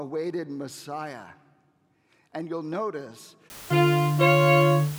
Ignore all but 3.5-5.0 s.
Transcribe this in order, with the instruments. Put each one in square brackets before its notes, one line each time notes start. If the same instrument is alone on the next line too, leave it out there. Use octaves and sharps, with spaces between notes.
[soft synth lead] D3 [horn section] F4
[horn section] F4 C#5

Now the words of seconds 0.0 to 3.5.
awaited Messiah. And you'll notice